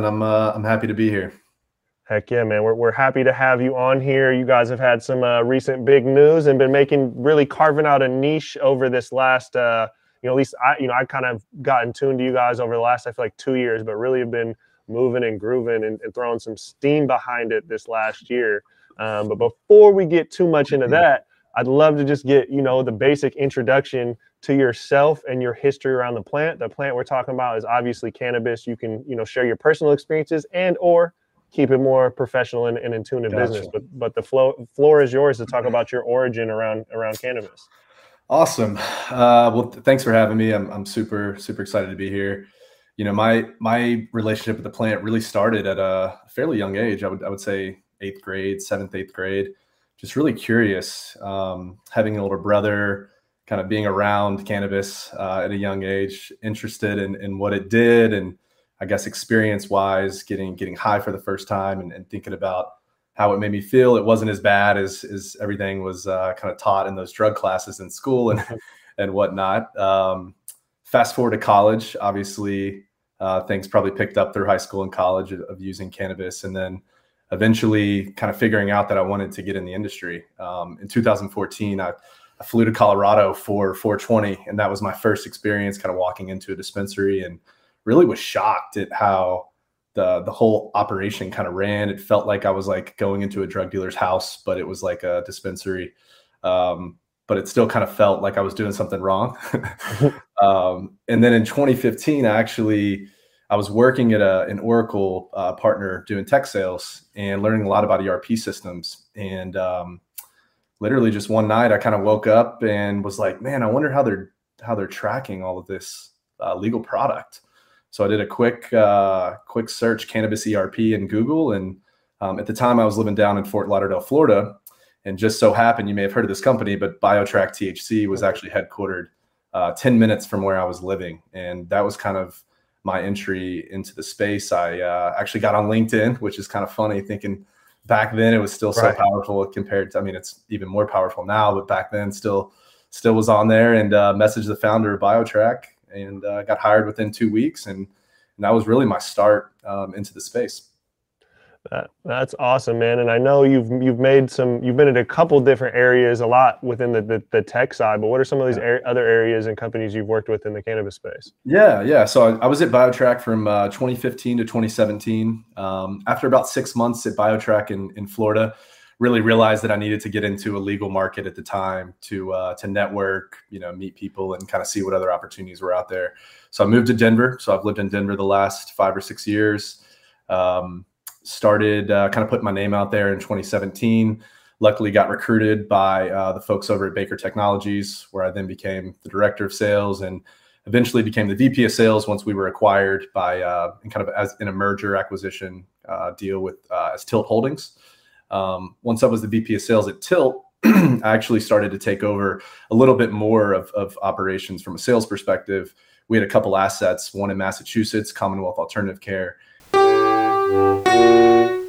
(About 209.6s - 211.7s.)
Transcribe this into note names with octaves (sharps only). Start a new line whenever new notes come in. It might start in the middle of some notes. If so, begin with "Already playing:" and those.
A2 G4
G2
A#2 F#4 F#5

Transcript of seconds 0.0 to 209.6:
I'm uh, I'm happy to be here. Heck yeah, man. We're, we're happy to have you on here. You guys have had some uh, recent big news and been making really carving out a niche over this last, uh, you know, at least I, you know, I kind of gotten tuned to you guys over the last, I feel like two years, but really have been moving and grooving and, and throwing some steam behind it this last year. Um, but before we get too much into that, I'd love to just get, you know, the basic introduction to yourself and your history around the plant. The plant we're talking about is obviously cannabis. You can, you know, share your personal experiences and or keep it more professional and, and in tune to gotcha. business. But but the flow, floor is yours to talk about your origin around around cannabis. Awesome. Uh, well, th- thanks for having me. I'm I'm super super excited to be here. You know, my my relationship with the plant really started at a fairly young age. I would I would say eighth grade, seventh, eighth grade. Just really curious. Um, having an older brother, kind of being around cannabis uh, at a young age, interested in in what it did and I guess experience wise, getting getting high for the first time and, and, thinking about how it made me feel. It wasn't as bad as as everything was uh, kind of taught in those drug classes in school and and whatnot. Um, fast forward to college, obviously uh, things probably picked up through high school and college of, of, using cannabis, and then eventually kind of figuring out that I wanted to get in the industry. Um, in 2014, I, I flew to Colorado for 420, and that was my first experience kind of walking into a dispensary and really was shocked at how the the whole operation kind of ran. It felt like I was like going into a drug dealer's house, but it was like a dispensary. Um, but it still kind of felt like I was doing something wrong. um, and then in 2015, I actually I was working at a, an Oracle uh, partner doing tech sales and learning a lot about ERP systems. And um, literally, just one night, I kind of woke up and was like, "Man, I wonder how they're how they're tracking all of this uh, legal product." So I did a quick uh, quick search cannabis ERP in Google, and um, at the time I was living down in Fort Lauderdale, Florida, and just so happened you may have heard of this company, but BioTrack THC was actually headquartered uh, 10 minutes from where I was living, and that was kind of my entry into the space. I uh, actually got on LinkedIn, which is kind of funny, thinking back then it was still so right. powerful compared to. I mean, it's even more powerful now, but back then still still was on there and uh, messaged the founder of BioTrack and uh, got hired within two weeks, and, and that was really my start um, into the space. That, that's awesome, man. And I know you've you've made some. You've been in a couple different areas, a lot within the, the, the tech side. But what are some of these yeah. er- other areas and companies you've worked with in the cannabis space? Yeah, yeah. So I, I was at BioTrack from uh, 2015 to 2017. Um, after about six months at BioTrack in in Florida, really realized that I needed to get into a legal market at the time to uh, to network, you know, meet people and kind of see what other opportunities were out there. So I moved to Denver. So I've lived in Denver the last five or six years. Um, started uh, kind of putting my name out there in 2017. Luckily, got recruited by uh, the folks over at Baker Technologies, where I then became the director of sales and eventually became the VP of sales once we were acquired by uh, kind of as in a merger acquisition uh, deal with uh, as Tilt Holdings. Um, once I was the VP of sales at Tilt, I actually started to take over a little bit more of, of operations from a sales perspective. We had a couple assets, one in Massachusetts, Commonwealth Alternative Care,